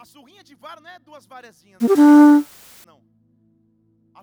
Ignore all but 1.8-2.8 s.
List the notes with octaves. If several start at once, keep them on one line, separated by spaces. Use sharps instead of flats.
A#3
G4
D4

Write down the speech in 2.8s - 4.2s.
não. A